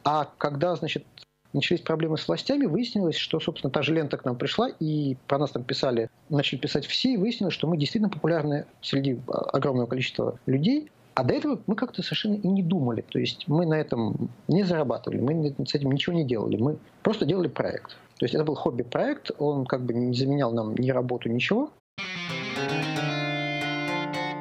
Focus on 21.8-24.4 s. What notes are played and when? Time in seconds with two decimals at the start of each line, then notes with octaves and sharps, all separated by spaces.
21.98 G3
22.03 F#3
22.16 F3
22.29 C3 E3
22.43 G#3
22.49 A#3
22.56 C#3 B3
22.68 D#3 B3
22.82 D#3 C4
22.96 D3 C#4
23.08 F4
23.61 D3
23.88 F3
24.14 F3 F#4